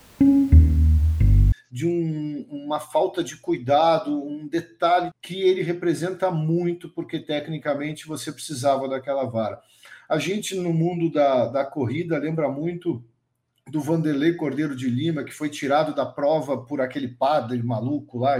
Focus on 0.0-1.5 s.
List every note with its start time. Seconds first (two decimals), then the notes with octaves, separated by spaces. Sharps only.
0.21 C#4
0.52 D#2
1.20 G1